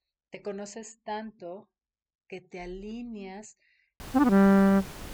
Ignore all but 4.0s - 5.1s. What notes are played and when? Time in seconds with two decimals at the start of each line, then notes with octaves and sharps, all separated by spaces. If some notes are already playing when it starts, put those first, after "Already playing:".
4.14 C4
4.19 D4
4.25 B3
4.30 G3